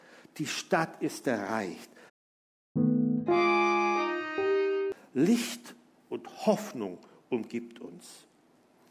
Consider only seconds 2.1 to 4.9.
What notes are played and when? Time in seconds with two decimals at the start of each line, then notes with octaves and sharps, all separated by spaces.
2.76 D#3 A3 B3
3.28 G#3 F4 D6
3.99 D#4
4.38 G4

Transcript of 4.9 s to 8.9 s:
Licht und Hoffnung umgibt uns.